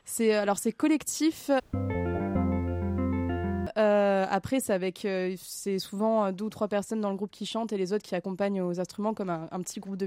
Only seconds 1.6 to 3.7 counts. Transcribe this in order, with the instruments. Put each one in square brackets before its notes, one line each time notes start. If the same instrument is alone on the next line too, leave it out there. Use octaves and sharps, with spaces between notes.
[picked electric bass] G2 [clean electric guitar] C4
[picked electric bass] F2 [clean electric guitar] A4
[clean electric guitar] F4
[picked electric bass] G2
[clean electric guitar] G3
[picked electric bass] F2 F3 [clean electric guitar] C4
[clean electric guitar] A4
F4
G3
C4
A4
F4
G3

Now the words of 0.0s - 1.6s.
C'est alors c'est collectif.